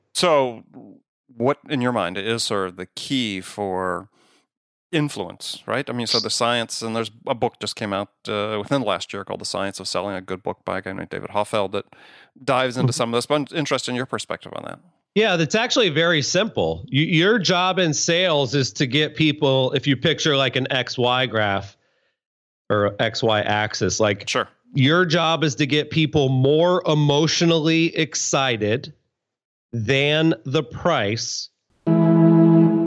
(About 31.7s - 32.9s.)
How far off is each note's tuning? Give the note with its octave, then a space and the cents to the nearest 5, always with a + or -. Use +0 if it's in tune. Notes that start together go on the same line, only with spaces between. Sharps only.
E3 +0 G#3 +30 E4 +0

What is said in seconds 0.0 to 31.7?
So what in your mind is sort of the key for influence, right? I mean, so the science, and there's a book just came out uh, within the last year called The Science of Selling, a good book by a guy named David Hoffeld that dives into mm-hmm. some of this. But I'm interested in your perspective on that. Yeah, that's actually very simple. You, your job in sales is to get people, if you picture like an XY graph or XY axis, like sure. your job is to get people more emotionally excited than the price